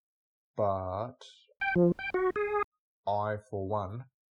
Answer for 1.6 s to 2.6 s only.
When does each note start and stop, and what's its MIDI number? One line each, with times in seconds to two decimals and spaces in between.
1.61 1.74 79
1.76 1.92 53
1.99 2.10 79
2.14 2.30 66
2.36 2.62 68